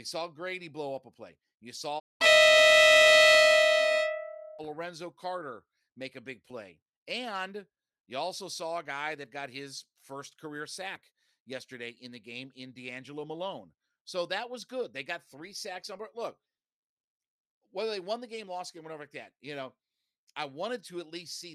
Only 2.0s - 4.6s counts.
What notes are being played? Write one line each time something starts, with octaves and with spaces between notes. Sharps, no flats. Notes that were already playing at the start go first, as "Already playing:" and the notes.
D#5 E5